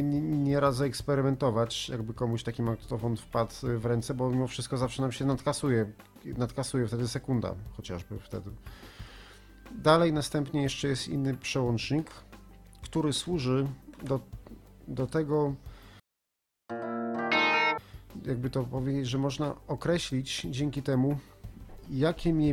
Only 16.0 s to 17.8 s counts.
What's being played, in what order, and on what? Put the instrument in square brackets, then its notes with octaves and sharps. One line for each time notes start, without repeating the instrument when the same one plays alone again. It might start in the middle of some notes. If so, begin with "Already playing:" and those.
[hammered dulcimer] A#2
E4
D#3 G4
[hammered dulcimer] G#3 A4 [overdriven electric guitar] D#4
[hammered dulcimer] A4